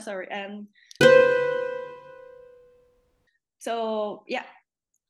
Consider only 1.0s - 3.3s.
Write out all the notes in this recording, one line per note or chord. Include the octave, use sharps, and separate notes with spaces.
B4 C5